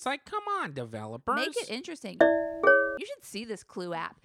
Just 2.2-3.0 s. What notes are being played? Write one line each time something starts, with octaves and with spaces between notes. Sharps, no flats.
E4 D5 E5
G#4 C#5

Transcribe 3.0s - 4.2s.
You should see this Clue app.